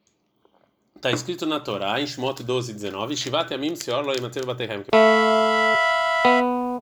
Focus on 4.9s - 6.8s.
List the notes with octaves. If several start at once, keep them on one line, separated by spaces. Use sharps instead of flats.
A3 E5 F5 B5
B3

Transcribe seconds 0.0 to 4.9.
Está escrito na Torá, em Shmot 12, 19, Shivat Yamim Seor Lo Yimatev Batehem, que